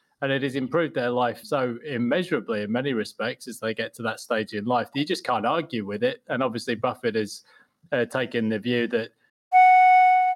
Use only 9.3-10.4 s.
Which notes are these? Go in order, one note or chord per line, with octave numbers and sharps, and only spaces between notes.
F#5